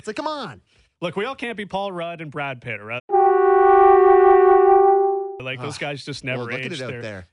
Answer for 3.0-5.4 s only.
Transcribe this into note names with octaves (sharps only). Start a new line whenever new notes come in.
F#4 G4